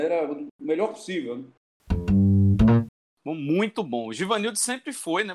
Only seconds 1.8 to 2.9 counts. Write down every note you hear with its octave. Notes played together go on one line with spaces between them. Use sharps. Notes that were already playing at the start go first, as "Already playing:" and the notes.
F2
G2
A2
A#2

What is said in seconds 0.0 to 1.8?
era o melhor possível. Né?